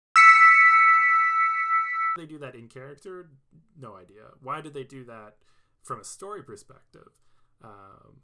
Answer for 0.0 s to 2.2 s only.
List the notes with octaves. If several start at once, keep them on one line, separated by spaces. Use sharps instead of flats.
E6 B6 C#7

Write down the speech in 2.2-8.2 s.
they do that in character? No idea. Why did they do that from a story perspective? Um,